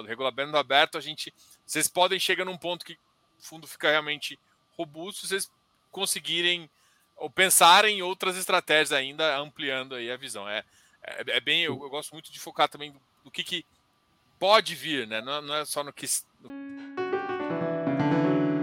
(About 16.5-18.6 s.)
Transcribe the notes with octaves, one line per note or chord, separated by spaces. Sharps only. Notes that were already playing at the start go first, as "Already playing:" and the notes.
Already playing: C#4
F#4
G4
F#4
D4
E3
E3
C#3
D3
E3
F#3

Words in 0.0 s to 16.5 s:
regulamento aberto, a gente vocês podem chegar num ponto que o fundo fica realmente robusto, vocês conseguirem ou pensarem em outras estratégias ainda ampliando aí a visão. É, é, é bem, eu, eu, gosto muito de focar também no que, que pode vir, né? Não, não, é só no que, no